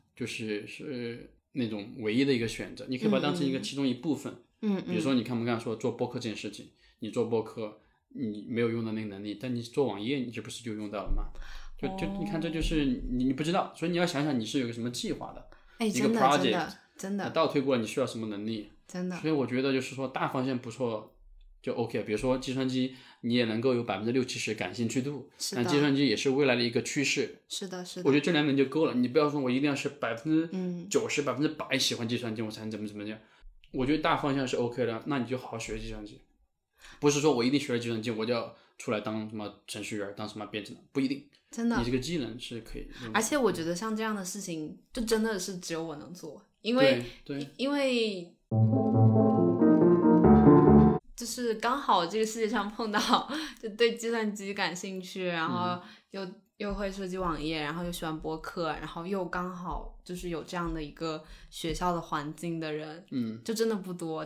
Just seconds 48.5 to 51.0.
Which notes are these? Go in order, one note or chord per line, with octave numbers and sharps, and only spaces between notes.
A2
A3 C4
A2
A3 C4
F3
A#3 D#4
F3
A#3 D#4
D2
D3 F3
D2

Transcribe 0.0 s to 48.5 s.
就是是那种唯一的一个选择，你可以把它当成一个其中一部分。嗯比如说你看我们刚才说做播客这件事情，你做播客你没有用到那个能力，但你做网页你这不是就用到了吗？就就你看这就是你你不知道，所以你要想想你是有个什么计划的，哎，一个 project 真的真的倒推过来你需要什么能力，真的，所以我觉得就是说大方向不错 就 OK。比如说计算机，你也能够有百分之六七十感兴趣度，但计算机也是未来的一个趋势。是的，是的。我觉得这两点就够了，你不要说我一定要是百分之嗯九十、百分之百喜欢计算机，我才能怎么怎么样。我觉得大方向是 OK 的，那你就好好学计算机，不是说我一定学了计算机我就要出来当什么程序员、当什么编程，不一定。真的你，这个技能是可以。而且我觉得像这样的事情，就真的是只有我能做，因为对对因为